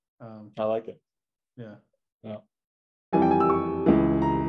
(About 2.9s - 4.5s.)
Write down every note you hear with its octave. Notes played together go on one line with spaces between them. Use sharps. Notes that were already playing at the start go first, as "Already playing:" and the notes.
F2 E3 G3 G#5
G5
G#5
E6
C#6
C#2 C#3 E3
A#5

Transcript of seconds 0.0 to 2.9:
Um, I like it. yeah. Yeah.